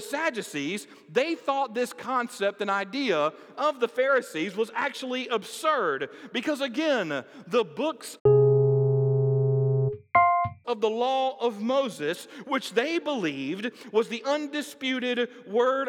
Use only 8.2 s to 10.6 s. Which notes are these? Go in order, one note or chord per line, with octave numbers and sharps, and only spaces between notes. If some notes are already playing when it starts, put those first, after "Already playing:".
C3 G#4
F5 C6 C7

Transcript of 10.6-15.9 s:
of the law of Moses, which they believed was the undisputed word